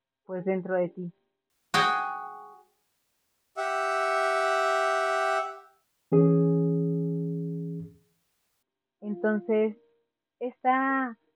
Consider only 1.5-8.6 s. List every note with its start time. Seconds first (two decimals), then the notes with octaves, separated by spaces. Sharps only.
1.74 F#4 G#4 G5
3.57 G4 E5 F#5
6.12 E3 C#4 G#4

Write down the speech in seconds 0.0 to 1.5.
pues dentro de ti.